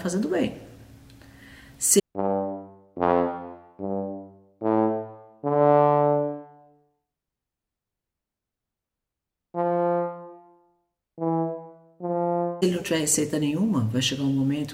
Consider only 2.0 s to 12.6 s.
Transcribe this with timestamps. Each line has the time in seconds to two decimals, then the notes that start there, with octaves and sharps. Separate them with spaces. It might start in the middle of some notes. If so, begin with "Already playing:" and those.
2.16 G2
2.98 F2
3.79 G2
4.62 A2
5.44 D3
9.55 F3
11.19 E3
12.01 F3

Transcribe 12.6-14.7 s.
ele não tiver receita nenhuma, vai chegar um momento